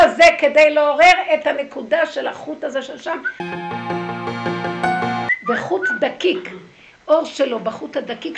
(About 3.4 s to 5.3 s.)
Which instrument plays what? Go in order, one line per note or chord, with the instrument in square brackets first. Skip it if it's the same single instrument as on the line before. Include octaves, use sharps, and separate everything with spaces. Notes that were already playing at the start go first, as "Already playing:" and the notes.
Already playing: [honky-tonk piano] F3 G#5
F3
A#2
F3
A#2
A#2
F3
F3
F3 F#5
A#2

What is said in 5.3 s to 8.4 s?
וחוט דקיק, אור שלו בחוט הדקיק